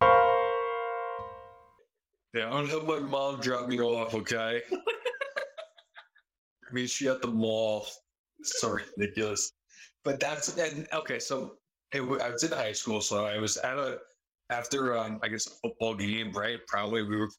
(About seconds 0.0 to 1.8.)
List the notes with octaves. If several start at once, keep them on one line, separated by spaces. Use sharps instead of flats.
A#4 C5 F5 B5 C#6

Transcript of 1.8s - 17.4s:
Yeah, I don't have my mom drop me off. Okay. I mean, she at the mall. So ridiculous. But that's and okay. So it, I was in high school, so I was at a after um, I guess a football game, right? Probably we were